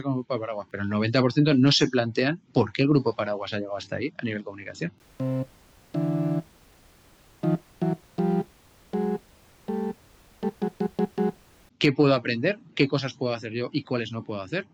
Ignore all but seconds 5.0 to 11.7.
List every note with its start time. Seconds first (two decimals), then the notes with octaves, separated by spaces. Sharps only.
5.20 C3
5.94 D3 E3
7.43 D#3 F3
7.82 E3 F#3
8.18 F3 G3
8.93 F#3 G#3
9.68 G3 A3
10.43 G3 A3
10.62 F#3 G#3
10.80 F#3 G#3
10.99 F#3 G#3
11.18 F#3 G#3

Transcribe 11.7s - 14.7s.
¿Qué puedo aprender? ¿Qué cosas puedo hacer yo y cuáles no puedo hacer?